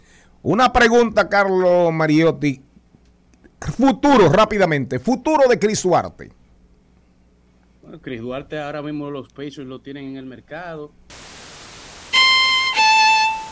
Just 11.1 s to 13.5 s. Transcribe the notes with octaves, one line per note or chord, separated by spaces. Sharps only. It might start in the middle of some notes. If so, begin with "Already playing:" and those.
C6
A5